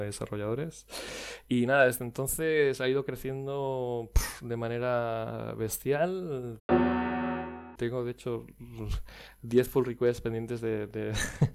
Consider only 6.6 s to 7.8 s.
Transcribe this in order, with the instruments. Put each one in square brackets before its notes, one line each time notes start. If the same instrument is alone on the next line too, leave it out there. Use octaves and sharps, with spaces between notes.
[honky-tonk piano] E2 F#3 B3